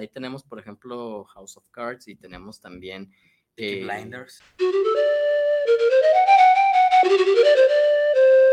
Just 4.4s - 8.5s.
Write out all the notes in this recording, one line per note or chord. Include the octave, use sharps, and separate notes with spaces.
F#4
G4
A4
D5
A#4
A#4
C5
D#5
F#5
G5
F#5
G5
F#5
F#5
F#4
G4
F#4
G4
A#4
D5
C5
D5
C5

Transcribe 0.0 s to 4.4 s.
Ahí tenemos, por ejemplo, House of Cards y tenemos también Peaky eh, Blinders.